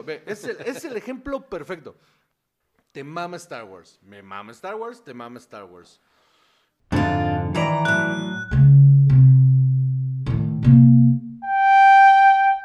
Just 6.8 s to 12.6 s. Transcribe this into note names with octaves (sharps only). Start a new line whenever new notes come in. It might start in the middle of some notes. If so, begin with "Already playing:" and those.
F2 G#2 D3 D4 F4
D#3 E3 E4 D5 A#5
A2 F#3 F#6
C#3 G#3
C3
A2 D#3
C3 A#3
G5